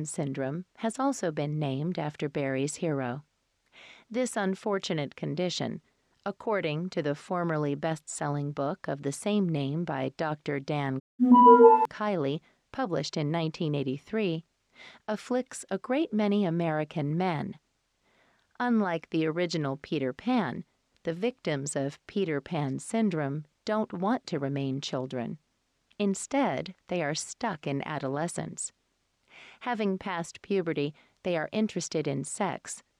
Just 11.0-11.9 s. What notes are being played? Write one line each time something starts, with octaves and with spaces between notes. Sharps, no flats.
B3
B5
A#4
A5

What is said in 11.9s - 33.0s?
Kiley, published in 1983, afflicts a great many American men. Unlike the original Peter Pan, the victims of Peter Pan syndrome don't want to remain children. Instead, they are stuck in adolescence. Having passed puberty, they are interested in sex,